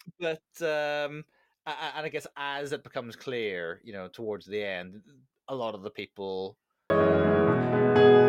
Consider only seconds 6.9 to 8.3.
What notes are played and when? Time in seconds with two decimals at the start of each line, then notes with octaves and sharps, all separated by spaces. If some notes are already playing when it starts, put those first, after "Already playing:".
Already playing: F#2 E3 G#3 C#5 D#5
7.00 F#2
7.24 E3 G#3
7.48 B2
7.72 G#3 B3
7.95 B2 G#4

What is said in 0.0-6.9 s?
but um, and I guess as it becomes clear, you know, towards the end, a lot of the people